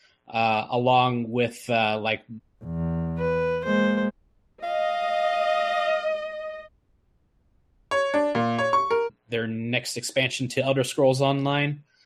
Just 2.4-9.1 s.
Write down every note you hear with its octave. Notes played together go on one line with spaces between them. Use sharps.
E2
B4
G#3 A#3 C5
D#5 F5
C#5
D4
A#2
C#5
C#6
A#4